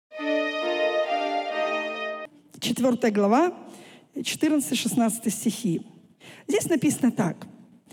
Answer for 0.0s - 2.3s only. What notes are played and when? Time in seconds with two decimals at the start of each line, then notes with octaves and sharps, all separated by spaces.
0.16 D4 A4 D#5
0.61 A#3 F4 A4
1.07 D4 G4 F5
1.51 A3 D#4 G4 D#5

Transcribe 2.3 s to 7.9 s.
4 глава, 14-16 стихи. Здесь написано так.